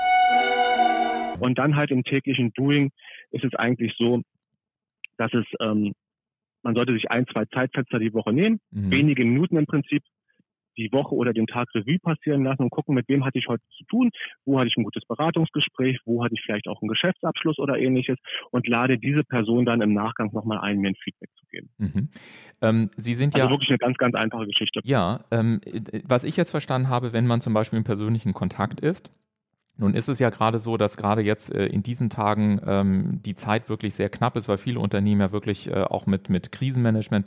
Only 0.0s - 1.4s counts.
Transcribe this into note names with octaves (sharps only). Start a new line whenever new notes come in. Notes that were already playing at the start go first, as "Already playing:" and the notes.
Already playing: F#5
B3 E4 G4
A#3 E4 G4